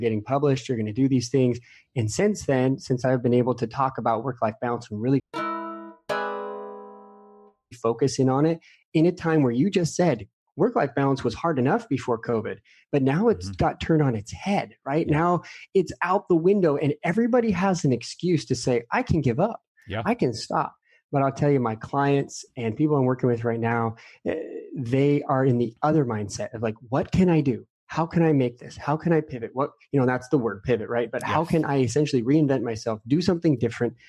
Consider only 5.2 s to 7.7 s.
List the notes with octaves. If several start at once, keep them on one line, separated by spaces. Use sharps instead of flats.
G#3 E4 A#4
G#3 C4 G#4 B4 D5 E5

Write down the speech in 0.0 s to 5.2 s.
getting published. You're going to do these things. And since then, since I've been able to talk about work life balance and really